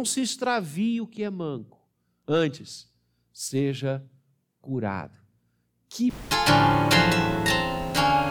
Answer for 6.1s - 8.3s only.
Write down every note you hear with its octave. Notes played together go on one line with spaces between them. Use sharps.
F4 G#4 A4
A2 D3 F3 G3 C#4
E2 F3 F#3 A4 E5 C6
E5
C4 A5 A#5
D3 A#3 C#4 G#4